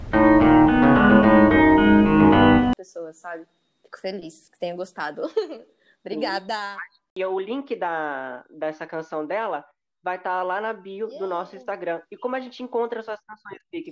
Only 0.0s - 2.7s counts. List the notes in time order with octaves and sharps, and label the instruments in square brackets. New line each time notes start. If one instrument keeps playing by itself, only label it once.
[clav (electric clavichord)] A2 [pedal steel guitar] D#4
[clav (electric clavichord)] A#2 [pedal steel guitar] D#3
[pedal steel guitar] B3
[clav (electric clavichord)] C#3
[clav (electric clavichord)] D3 [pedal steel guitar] G#3
[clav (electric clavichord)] A2
[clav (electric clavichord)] A2 [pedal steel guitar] D#4
[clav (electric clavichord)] F#2 [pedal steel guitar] D#4
[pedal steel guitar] G#3
D#3
[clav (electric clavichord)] F#2
[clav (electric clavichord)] G2 [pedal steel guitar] B3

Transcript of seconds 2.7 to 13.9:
pessoas, sabe? Fico feliz que tenha gostado. Obrigada. E o link da, dessa canção dela vai estar tá lá na bio yeah. do nosso Instagram. E como a gente encontra essas canções, Vicky?